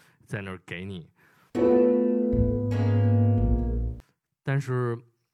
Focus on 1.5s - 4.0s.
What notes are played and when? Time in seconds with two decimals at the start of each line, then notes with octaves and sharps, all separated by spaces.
1.55 A3 B3 F4 F#4 B4
2.32 G#2
2.71 G#3 A#3 C#4
3.38 A#1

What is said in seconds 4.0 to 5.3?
但是，